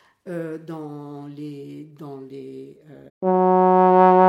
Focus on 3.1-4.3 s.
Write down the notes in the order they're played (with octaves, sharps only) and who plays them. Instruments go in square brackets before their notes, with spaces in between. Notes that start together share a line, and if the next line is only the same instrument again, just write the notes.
[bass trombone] F#3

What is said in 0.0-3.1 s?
Euh, dans les, dans les